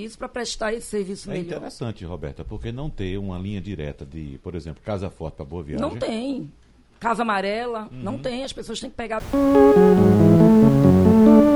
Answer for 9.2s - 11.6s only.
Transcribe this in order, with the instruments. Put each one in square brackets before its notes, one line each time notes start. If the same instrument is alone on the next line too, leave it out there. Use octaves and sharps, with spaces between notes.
[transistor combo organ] C#4
G#4
F#3
G#2
E3
A3
C#3
F#2
A3
D4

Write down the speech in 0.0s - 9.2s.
isso para prestar esse serviço É melhor? interessante, Roberta, porque não ter uma linha direta de, por exemplo, Casa Forte para Boa Viagem. Não tem. Casa Amarela, Uhum. não tem. As pessoas têm que pegar